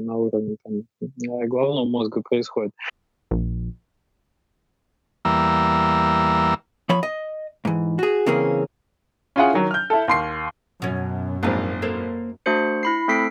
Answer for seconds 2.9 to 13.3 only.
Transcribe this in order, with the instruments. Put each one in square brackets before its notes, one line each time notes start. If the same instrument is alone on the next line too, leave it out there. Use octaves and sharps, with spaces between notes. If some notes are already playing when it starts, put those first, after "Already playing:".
[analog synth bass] A#1
[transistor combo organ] E2 E3 G3 A#3 A#5 E6
[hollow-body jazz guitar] F3 C#5 B5
D#5
G#2 E3
F#4 G#4
C#3 E3 A#3 C4 C#4 G#4
[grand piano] C#4 E4 F4 G#4 F#5
D#3 F#3
F6 G6
E4 A4
D#2 C6 C7
[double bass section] F#2 [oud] B2 C#4
[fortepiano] A#1 G#2 C4 [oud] A#3 B4
[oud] A#3 A4 C5
[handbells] A3 D4 F#4 C5 C#7
E4 B5 C7
A3 C4 A4 B6 C7 D7